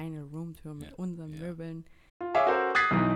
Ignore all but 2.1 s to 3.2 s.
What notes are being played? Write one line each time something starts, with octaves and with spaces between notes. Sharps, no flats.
F4
G#4 C#5 E5 F5 D6
C#4 F#4 A4 A#4 C5
D#6 F#6 G#6 A6 B6 C7
B1 E3 D#4 D#6